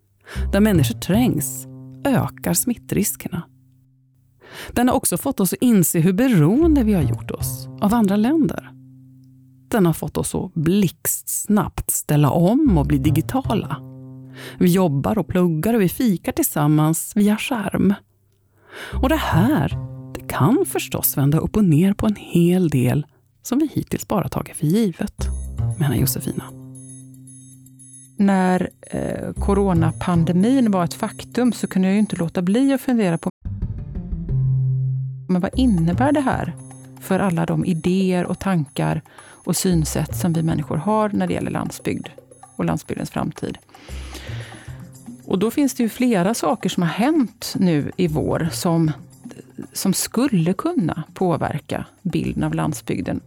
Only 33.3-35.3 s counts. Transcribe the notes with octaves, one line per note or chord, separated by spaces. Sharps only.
G2
A#2
D3
F3
E3
C3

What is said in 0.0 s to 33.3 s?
Där människor trängs ökar smittriskerna. Den har också fått oss att inse hur beroende vi har gjort oss av andra länder. Den har fått oss att blixtsnabbt ställa om och bli digitala. Vi jobbar och pluggar och vi fikar tillsammans via skärm. Och det här det kan förstås vända upp och ner på en hel del som vi hittills bara tagit för givet, menar Josefina. När eh, coronapandemin var ett faktum så kunde jag inte låta bli att fundera på